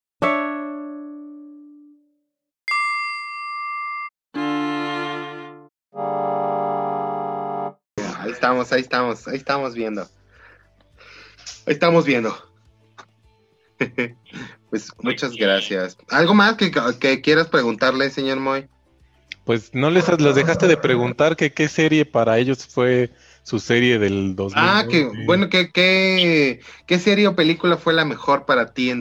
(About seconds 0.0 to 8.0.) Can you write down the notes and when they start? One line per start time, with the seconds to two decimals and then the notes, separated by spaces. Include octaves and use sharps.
0.22 D4 C#5 E5
2.68 D6 C7
4.36 D3 D4 F4
5.95 D3 G3 A#3 G#4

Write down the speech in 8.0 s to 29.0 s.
sí, ahí estamos, ahí estamos, ahí estamos viendo. Ahí estamos viendo. pues muchas bien. gracias. ¿Algo más que, que quieras preguntarle, señor Moy? Pues no les los dejaste de preguntar que qué serie para ellos fue su serie del 2000. Ah, que bueno, ¿qué, qué, ¿qué serie o película fue la mejor para ti en